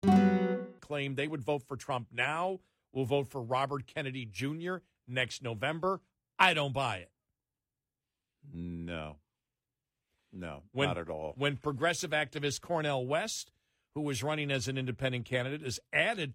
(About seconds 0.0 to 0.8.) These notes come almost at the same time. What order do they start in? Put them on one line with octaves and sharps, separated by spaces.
G3 F#4 F#3 B3